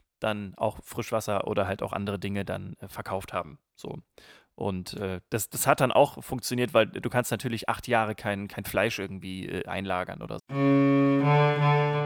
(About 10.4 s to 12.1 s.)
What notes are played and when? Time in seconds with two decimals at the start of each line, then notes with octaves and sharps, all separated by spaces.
10.52 C#3
11.23 D3
11.59 D3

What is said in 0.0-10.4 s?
dann auch Frischwasser oder halt auch andere Dinge dann äh, verkauft haben. So. Und äh, das, das hat dann auch funktioniert, weil du kannst natürlich acht Jahre kein, kein Fleisch irgendwie äh, einlagern oder